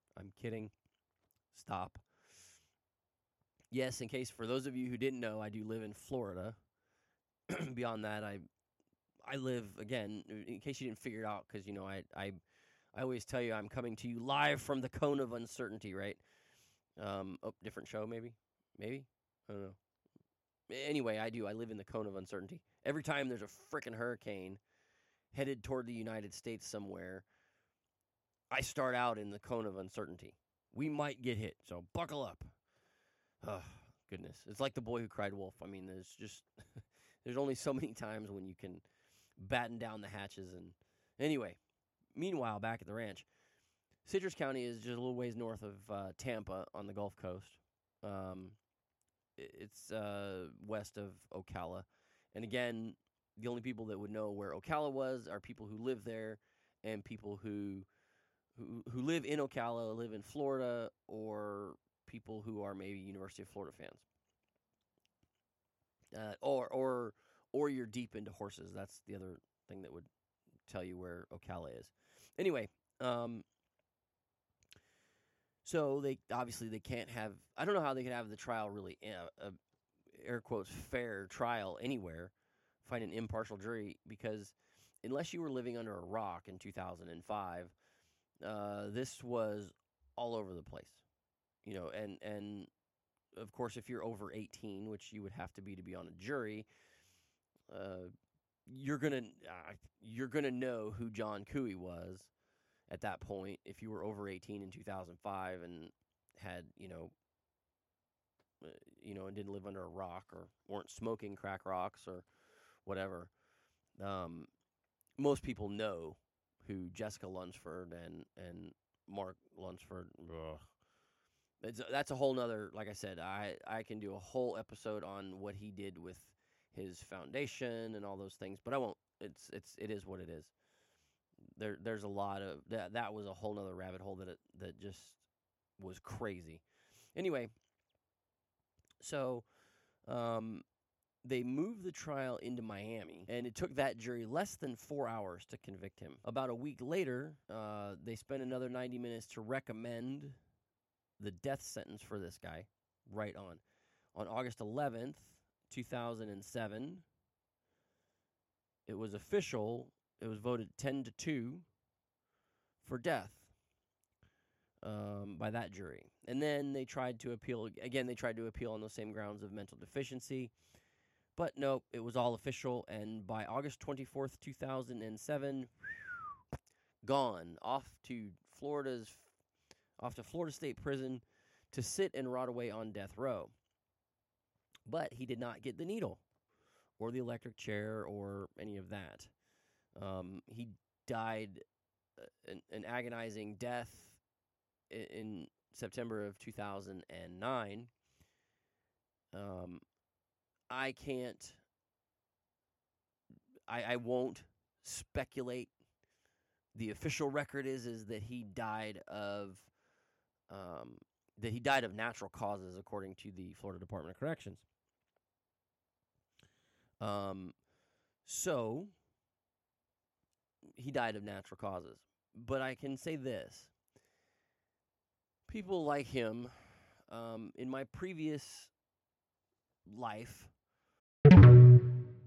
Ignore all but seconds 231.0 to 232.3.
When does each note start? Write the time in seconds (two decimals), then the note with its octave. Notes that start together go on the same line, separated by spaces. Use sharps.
231.25 D3
231.31 F#3
231.37 G2
231.43 B2